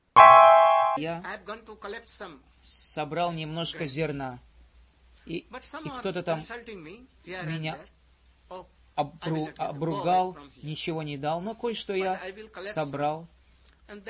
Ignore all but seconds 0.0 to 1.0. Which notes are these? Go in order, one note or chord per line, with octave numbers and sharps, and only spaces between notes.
E5 G5 G#5 C6 C#6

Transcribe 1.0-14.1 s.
я собрал немножко зерна, и, и кто-то там меня. Oh, обру- обругал, ничего не дал, но кое-что я собрал,